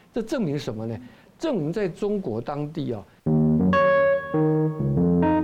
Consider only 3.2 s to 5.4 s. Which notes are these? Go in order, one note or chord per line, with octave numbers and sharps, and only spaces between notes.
D#2
F#2
C#5
D#3
C#2
F2
D#4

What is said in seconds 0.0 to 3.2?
这证明什么呢？证明在中国当地啊，